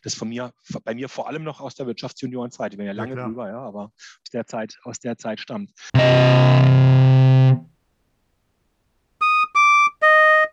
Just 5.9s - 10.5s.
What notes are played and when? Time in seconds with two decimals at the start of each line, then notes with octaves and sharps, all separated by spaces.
5.95 C3 D#5
9.21 D#6
9.55 D6
10.02 D#5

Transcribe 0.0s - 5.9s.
Das von mir, bei mir vor allem noch aus der Wirtschaftsjuniorzeit. Ich bin ja lange ja, drüber, ja, aber aus der Zeit, aus der Zeit stammt.